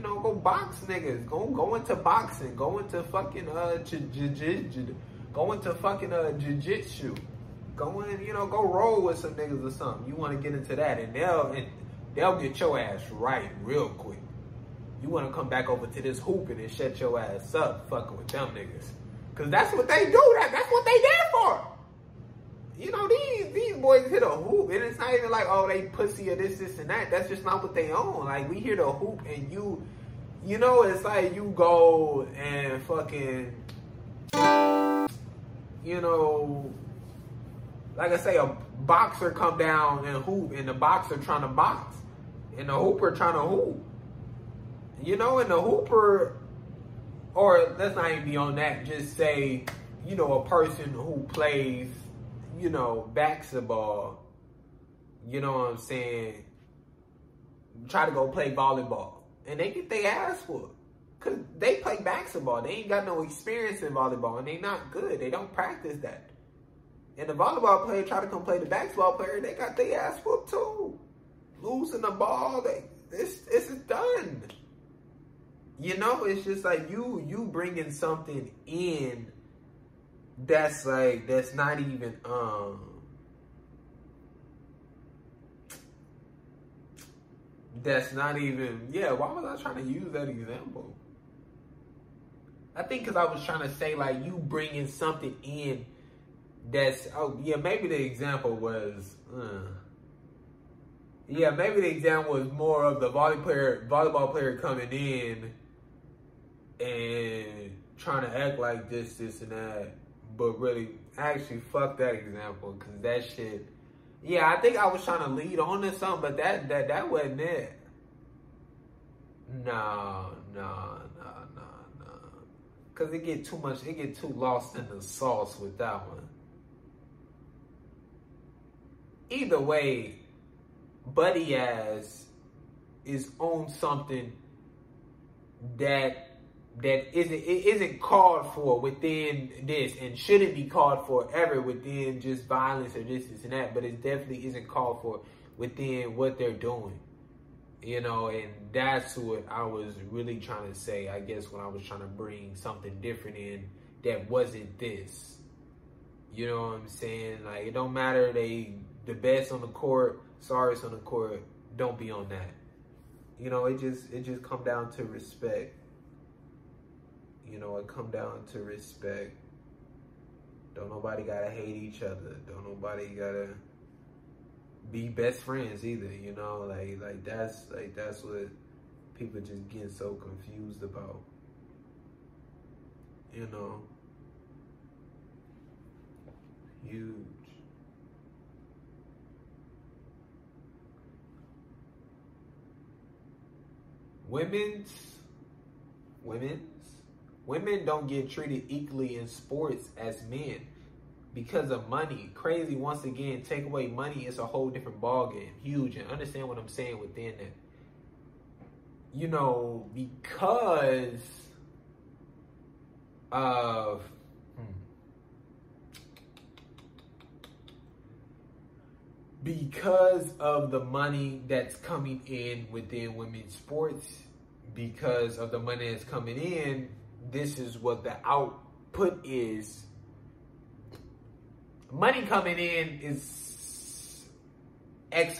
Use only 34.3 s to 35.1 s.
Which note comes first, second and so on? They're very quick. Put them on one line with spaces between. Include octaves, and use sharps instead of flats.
D4 B4 E4 G4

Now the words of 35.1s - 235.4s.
you know, like I say, a boxer come down and hoop, and the boxer trying to box, and the hooper trying to hoop. You know, and the hooper, or let's not even be on that. Just say, you know, a person who plays, you know, basketball. You know what I'm saying? Try to go play volleyball, and they get their ass whooped. Cause they play basketball. They ain't got no experience in volleyball, and they not good. They don't practice that. And the volleyball player try to come play the basketball player, and they got their ass whooped too. Losing the ball, they this this is done. You know, it's just like you you bringing something in that's like that's not even um that's not even yeah why was i trying to use that example i think because i was trying to say like you bringing something in that's oh yeah maybe the example was uh, yeah maybe the example was more of the volley player volleyball player coming in and trying to act like this this and that but really actually fuck that example because that shit yeah i think i was trying to lead on to something but that that that wasn't it. No no no no no because it get too much it get too lost in the sauce with that one either way, Buddy ass is on something that that isn't it isn't called for within this and shouldn't be called for ever within just violence or this, this and that, but it definitely isn't called for within what they're doing. You know, and that's what I was really trying to say, I guess, when I was trying to bring something different in that wasn't this. You know what I'm saying? Like it don't matter they the best on the court, sorriest on the court, don't be on that. You know, it just it just come down to respect. You know, it come down to respect. Don't nobody gotta hate each other. Don't nobody gotta be best friends either. You know, like like that's like that's what people just get so confused about. You know, huge. Women's women's women don't get treated equally in sports as men because of money. Crazy once again, take away money, it's a whole different ball game. Huge and understand what I'm saying within that. You know, because of hmm, because of the money that's coming in within women's sports, because of the money that's coming in, this is what the output is. Money coming in is X